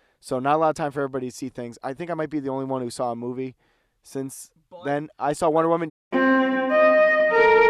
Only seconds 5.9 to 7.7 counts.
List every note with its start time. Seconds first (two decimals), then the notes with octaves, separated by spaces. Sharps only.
6.12 C4
6.71 D#5
7.32 A4 A#4